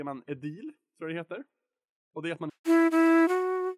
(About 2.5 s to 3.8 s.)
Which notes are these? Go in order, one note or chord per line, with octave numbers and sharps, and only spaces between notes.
E4
E4
F#4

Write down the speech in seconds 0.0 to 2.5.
man edil, tror jag det heter. Och det är att man